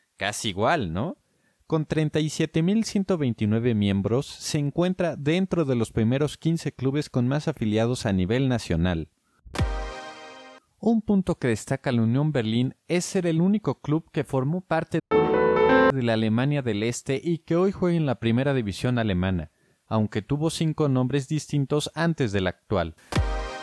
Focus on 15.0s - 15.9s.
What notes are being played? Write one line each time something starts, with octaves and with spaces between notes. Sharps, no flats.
E2 D#3 F#3 A3 A4
B4
A4
C4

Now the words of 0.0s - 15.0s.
Casi igual, ¿no? Con 37.129 miembros, se encuentra dentro de los primeros 15 clubes con más afiliados a nivel nacional. Un punto que destaca la Unión Berlín es ser el único club que formó parte